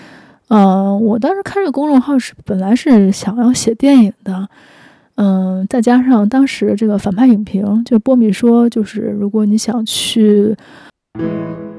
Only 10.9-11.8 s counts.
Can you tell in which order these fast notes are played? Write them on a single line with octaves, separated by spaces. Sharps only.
A2 E3 G#3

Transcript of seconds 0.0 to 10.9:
呃，我当时开这个公众号是本来是想要写电影的，嗯、再加上当时这个反派影评，就波米说，就是如果你想去